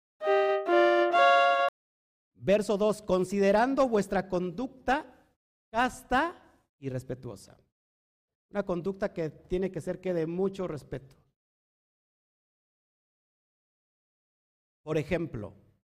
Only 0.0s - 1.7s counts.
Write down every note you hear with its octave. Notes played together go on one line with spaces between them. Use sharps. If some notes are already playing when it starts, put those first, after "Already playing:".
G4 D#5
F4 D5
C#5 F5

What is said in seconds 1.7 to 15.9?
Verso 2, considerando vuestra conducta casta y respetuosa. Una conducta que tiene que ser que de mucho respeto. Por ejemplo,